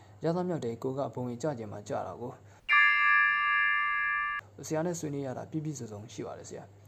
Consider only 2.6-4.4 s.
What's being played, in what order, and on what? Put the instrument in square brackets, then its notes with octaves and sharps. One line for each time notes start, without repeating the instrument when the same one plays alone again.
[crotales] D6 G#6 A6 C7 D7 F7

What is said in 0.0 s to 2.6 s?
ရသမြောက်တယ်ကိုကဘဝင်ကြကြင်မှာကြတာကို